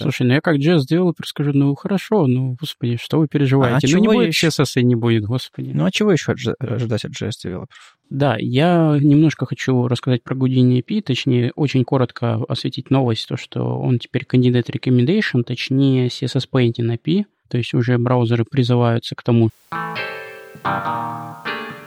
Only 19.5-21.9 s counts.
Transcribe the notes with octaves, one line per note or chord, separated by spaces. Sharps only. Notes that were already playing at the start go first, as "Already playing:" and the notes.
E3 A3
G4 A4 C5 C#5 D#5
G2 C3 D#3 E3 G3
A#2 D#3
A3 A#3 D4 G4 G#4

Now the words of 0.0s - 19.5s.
Слушай, ну я как JS-девелопер скажу, ну хорошо, ну, господи, что вы переживаете? А ну не будет еще... CSS и не будет, господи. Ну а чего еще ожидать от JS-девелоперов? Да, я немножко хочу рассказать про Houdini API, точнее, очень коротко осветить новость, то, что он теперь кандидат recommendation, точнее, CSS Painting API, то есть уже браузеры призываются к тому,